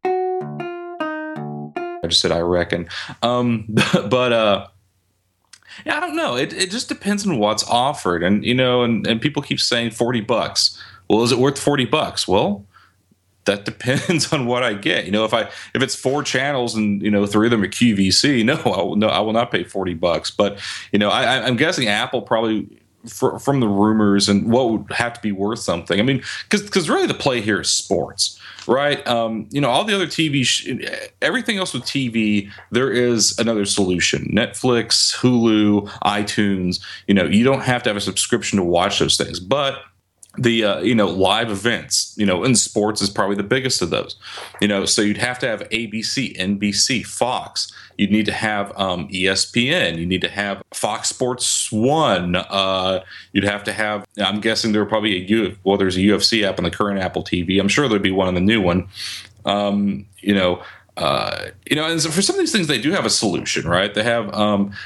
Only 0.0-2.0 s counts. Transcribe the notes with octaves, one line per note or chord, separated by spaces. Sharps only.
F#4
D2
F4
D#4
D2
F4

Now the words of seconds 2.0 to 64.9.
I just said I reckon. Um, but uh. Yeah, I don't know. It, it just depends on what's offered, and you know, and, and people keep saying forty bucks. Well, is it worth forty bucks? Well, that depends on what I get. You know, if I if it's four channels and you know three of them are QVC, no, I will, no, I will not pay forty bucks. But you know, I, I'm guessing Apple probably. For, from the rumors and what would have to be worth something. I mean, because really the play here is sports, right? Um, you know, all the other TV, sh- everything else with TV, there is another solution: Netflix, Hulu, iTunes. You know, you don't have to have a subscription to watch those things, but the uh, you know live events you know in sports is probably the biggest of those you know so you'd have to have abc nbc fox. You'd need to have um, espn you need to have fox sports one. Uh, you'd have to have i'm guessing there are probably a U, well there's a ufc app on the current apple tv i'm sure there'd be one on the new one. Um, you know uh, you know, and so for some of these things, they do have a solution, right? They have um,